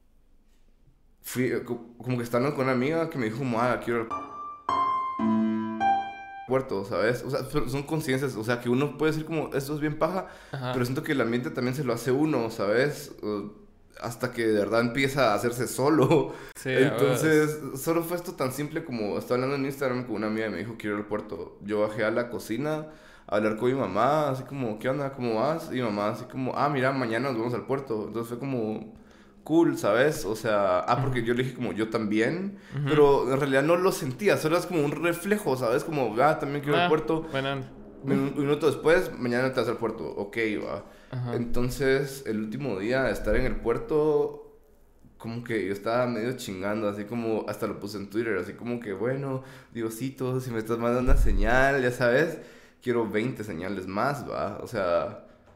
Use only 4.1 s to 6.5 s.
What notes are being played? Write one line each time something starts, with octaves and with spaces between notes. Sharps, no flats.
D6
C6
A2
G5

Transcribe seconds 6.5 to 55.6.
puerto, ¿sabes? O sea, son conciencias, o sea, que uno puede decir como, esto es bien paja, pero siento que el ambiente también se lo hace uno, ¿sabes? Hasta que de verdad empieza a hacerse solo. Entonces, solo fue esto tan simple como estaba hablando en Instagram con una amiga y me dijo quiero ir al puerto. Yo bajé a la cocina a hablar con mi mamá, así como, ¿qué onda? ¿Cómo vas? Y mi mamá así como, ah, mira, mañana nos vamos al puerto. Entonces fue como cool, ¿sabes? O sea, ah, porque yo le dije como yo también, pero en realidad no lo sentía, solo es como un reflejo, ¿sabes? Como, ah, también quiero ir al ah, puerto. Un minuto después, mañana te vas al puerto. Ok, va. Entonces, el último día de estar en el puerto, como que yo estaba medio chingando, así como hasta lo puse en Twitter, así como que, bueno, Diosito, si me estás mandando una señal, ya sabes, quiero 20 señales más, va. O sea,